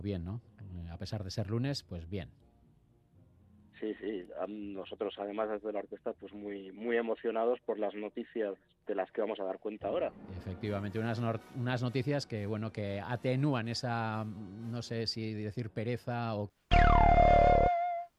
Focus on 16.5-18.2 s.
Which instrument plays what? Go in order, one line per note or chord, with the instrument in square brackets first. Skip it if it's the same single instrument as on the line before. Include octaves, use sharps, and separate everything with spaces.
[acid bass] D1 [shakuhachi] F5